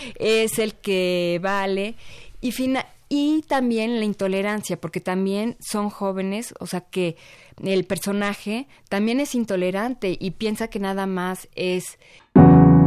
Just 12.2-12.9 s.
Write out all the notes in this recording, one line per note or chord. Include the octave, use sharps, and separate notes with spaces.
E2 C#3 F#3 F#4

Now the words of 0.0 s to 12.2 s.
es el que vale. Y, y también la intolerancia, porque también son jóvenes, o sea que el personaje también es intolerante y piensa que nada más es